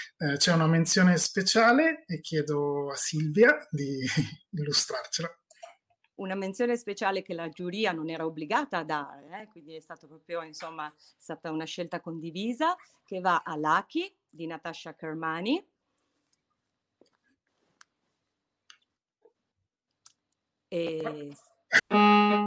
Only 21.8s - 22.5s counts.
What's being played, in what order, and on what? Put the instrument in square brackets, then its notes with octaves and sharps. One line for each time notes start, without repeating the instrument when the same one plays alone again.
[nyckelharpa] G#3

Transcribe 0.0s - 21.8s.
uh, c'è una menzione speciale e chiedo a Silvia di illustrarcela. Una menzione speciale che la giuria non era obbligata a dare, eh? quindi è stata proprio insomma, stata una scelta condivisa che va a Lucky, di Natasha Kermani. E